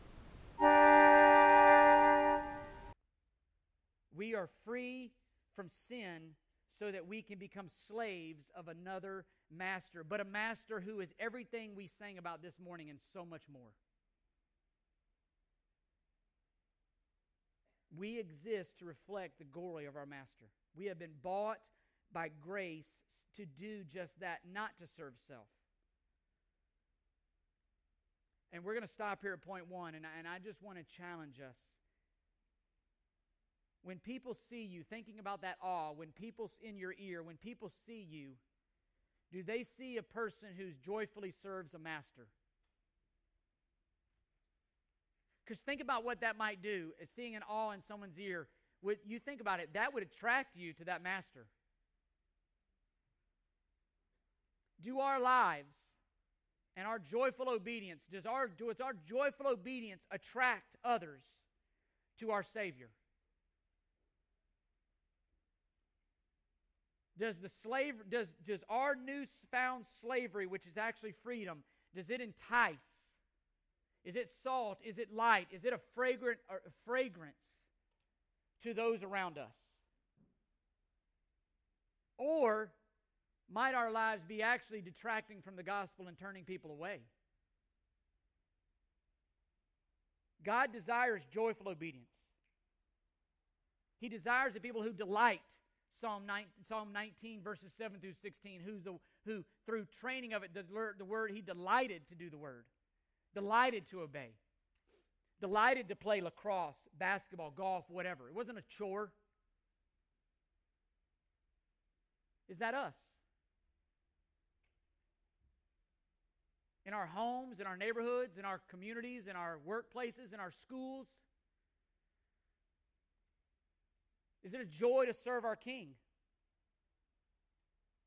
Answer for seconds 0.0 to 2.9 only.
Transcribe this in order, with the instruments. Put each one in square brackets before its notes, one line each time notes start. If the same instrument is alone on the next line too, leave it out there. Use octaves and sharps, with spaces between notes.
[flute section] D4 G4 G#5 A#5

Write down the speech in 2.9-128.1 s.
We are free from sin so that we can become slaves of another master, but a master who is everything we sang about this morning and so much more. We exist to reflect the glory of our Master. We have been bought by grace to do just that, not to serve self. And we're going to stop here at point one, and I, and I just want to challenge us. When people see you, thinking about that awe, when people's in your ear, when people see you, do they see a person who joyfully serves a master? Because think about what that might do, is seeing an awe in someone's ear. Would you think about it? That would attract you to that master. Do our lives and our joyful obedience, does our, does our joyful obedience attract others to our Savior? Does the slave does does our newfound slavery, which is actually freedom, does it entice? Is it salt? Is it light? Is it a fragrant a fragrance to those around us? Or might our lives be actually detracting from the gospel and turning people away? God desires joyful obedience. He desires the people who delight Psalm 19, Psalm 19 verses 7 through 16, who's the, who through training of it, the, the word, he delighted to do the word, delighted to obey, delighted to play lacrosse, basketball, golf, whatever. It wasn't a chore. Is that us? In our homes, in our neighborhoods, in our communities, in our workplaces, in our schools? Is it a joy to serve our King?